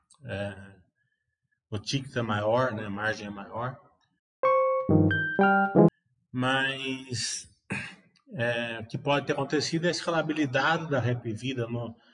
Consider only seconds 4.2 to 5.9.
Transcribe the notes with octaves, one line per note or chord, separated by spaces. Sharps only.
C5 C#6
G2 D#3 F3
G6
G3 G5 F6
D3 E3 F3 G#3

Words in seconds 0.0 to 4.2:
É, o ticket é maior, né? A margem é maior,